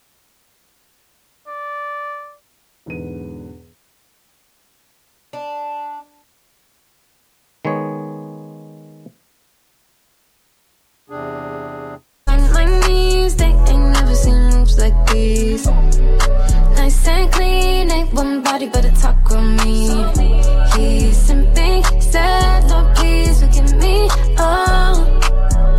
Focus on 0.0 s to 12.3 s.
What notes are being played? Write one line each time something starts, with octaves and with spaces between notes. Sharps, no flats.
D5
E1 E2 G#2 D3 B4 D#7
D4
D#3 G#3 B3 C#5
E2 C3 D4 G#4